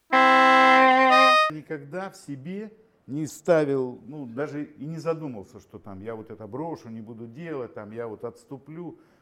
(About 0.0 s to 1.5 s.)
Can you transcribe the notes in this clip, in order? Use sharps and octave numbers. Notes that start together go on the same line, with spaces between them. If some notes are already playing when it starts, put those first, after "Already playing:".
C4 E4
D#5